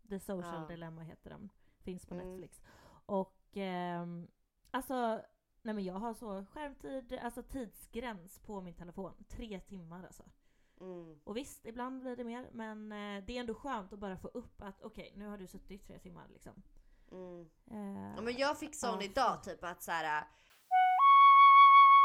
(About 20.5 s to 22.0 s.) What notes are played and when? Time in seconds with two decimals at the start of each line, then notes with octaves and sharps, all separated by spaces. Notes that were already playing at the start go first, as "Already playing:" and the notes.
20.71 F#5
20.98 C#6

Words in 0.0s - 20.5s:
The Social Ja. Dilemma heter den. Finns på Mm. Netflix. Och ehm, alltså, nej men jag har så skärmtid, alltså tidsgräns på min telefon. Tre timmar alltså. Mm. Och visst, ibland blir det mer men eh, det är ändå skönt att bara få upp att okej, nu har du suttit tre timmar liksom. Mm. Eh, Ja, men jag fick sån Ja, idag typ att så här